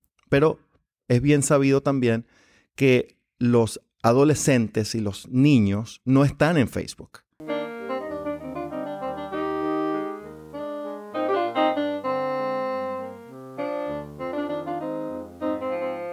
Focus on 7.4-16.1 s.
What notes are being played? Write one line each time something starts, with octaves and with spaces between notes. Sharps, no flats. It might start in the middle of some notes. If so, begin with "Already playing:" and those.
Already playing: D#3
A#3 D4
G2
C4
D#4
D#2 D4
D4
D3 C4 D#4
D4 F4
G3 C4 D#4
D4
D#2 C4
D4
D#2 D#4 G4
D#3
G#3
D#2
G#3 D4
G#3
A#2 C4 D#4
G4
D4 F4
A#2
C4 D#4
G2 D4
D3 C4
G#3
G2
A#3
C3
F3 D4
D2
F2 C4
D4
D#3 D4
D4 F4
G#3 C4 D#4
F2
G#2 C4 D#4
C4
F3
C4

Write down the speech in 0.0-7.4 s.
Pero es bien sabido también que los adolescentes y los niños no están en Facebook.